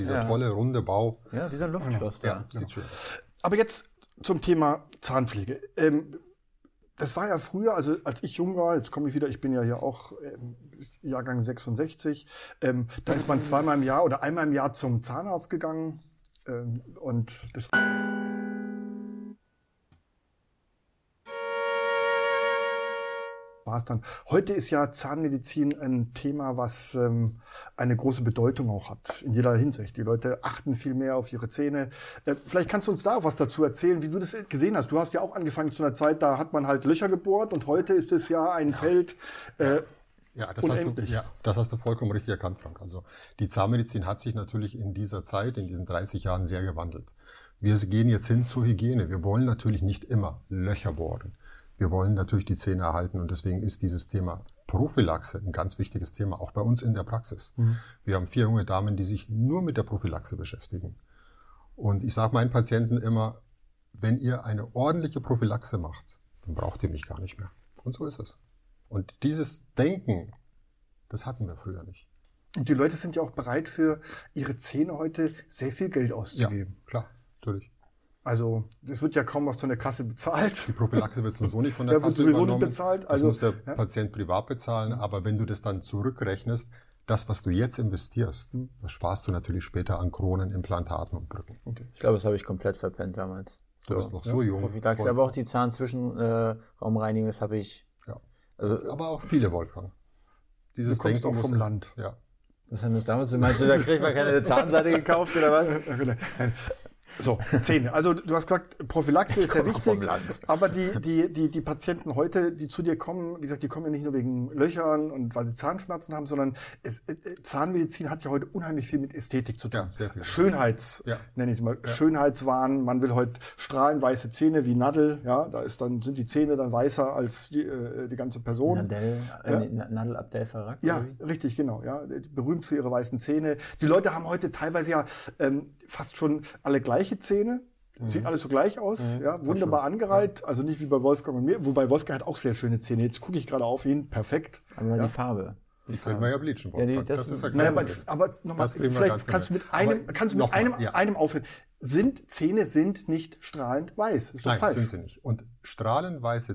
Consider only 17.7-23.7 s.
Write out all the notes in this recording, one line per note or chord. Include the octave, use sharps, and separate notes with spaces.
G#3 B3 G4 F#6
A#4 C#5